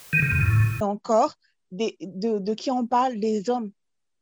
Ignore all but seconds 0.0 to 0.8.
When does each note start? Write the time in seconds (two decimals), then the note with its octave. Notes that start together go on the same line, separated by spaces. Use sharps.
0.13 D#3
0.22 C#3
0.32 F2
0.41 A2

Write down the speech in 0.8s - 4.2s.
encore des, de, de qui on parle, des hommes.